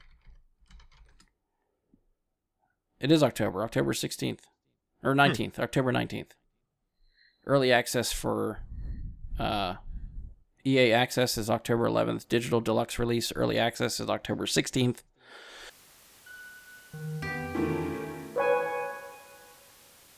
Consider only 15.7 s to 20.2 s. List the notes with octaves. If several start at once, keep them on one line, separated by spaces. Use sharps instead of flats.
F#6
D#3
F2 B3 G4
D#3 A3 C#4 E4 F4 G#5
B4 C#5 G#5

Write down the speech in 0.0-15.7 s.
It is October, October 16th. Or 19th, October 19th. Early access for uh, EA Access is October 11th. Digital Deluxe release, early access is October 16th.